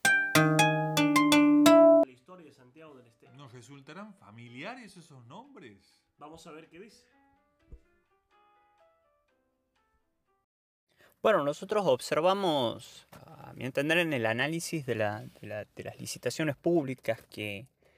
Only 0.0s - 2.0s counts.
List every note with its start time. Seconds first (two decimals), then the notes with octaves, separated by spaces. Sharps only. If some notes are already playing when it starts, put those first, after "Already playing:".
0.05 G5
0.35 D#3
0.59 G#5
0.97 D4
1.16 C6
1.32 D4
1.66 E4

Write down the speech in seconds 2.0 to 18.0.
la historia de Santiago del Estero? ¿Nos resultarán familiares esos nombres? Vamos a ver qué dice. Bueno, nosotros observamos, a mi entender, en el análisis de, la, las licitaciones públicas que,